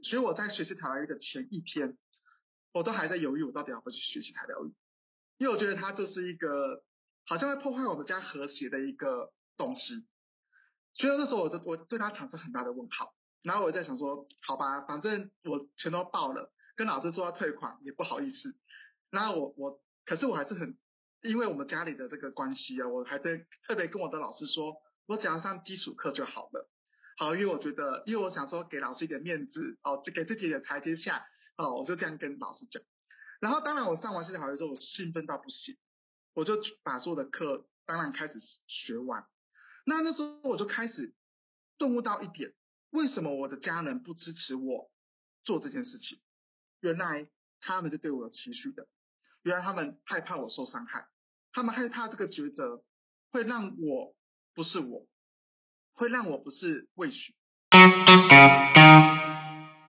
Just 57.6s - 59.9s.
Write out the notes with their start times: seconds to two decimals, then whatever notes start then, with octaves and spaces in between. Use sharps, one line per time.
57.74 F#3
58.08 F#3
58.31 C#3
58.76 D#3